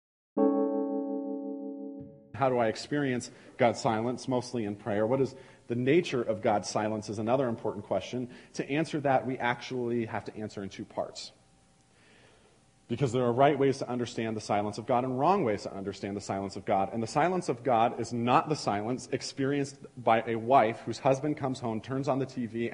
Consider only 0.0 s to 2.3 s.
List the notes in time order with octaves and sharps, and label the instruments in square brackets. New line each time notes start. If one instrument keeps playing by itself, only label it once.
[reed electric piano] G#3 C#4 D#4 A4 C#5 G5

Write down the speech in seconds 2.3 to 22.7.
How do I experience God's silence? Mostly in prayer. What is the nature of God's silence is another important question. To answer that, we actually have to answer in two parts. Because there are right ways to understand the silence of God and wrong ways to understand the silence of God. And the silence of God is not the silence experienced by a wife whose husband comes home, turns on the TV,